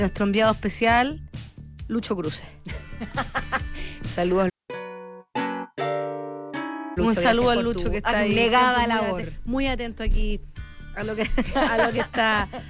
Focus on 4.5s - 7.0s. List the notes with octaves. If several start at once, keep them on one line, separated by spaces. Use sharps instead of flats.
F#3 B4
F#3 A#3 C#4 B4 A5
D3 G4 A4 A#4 C5 F5
C#4 D#4 E4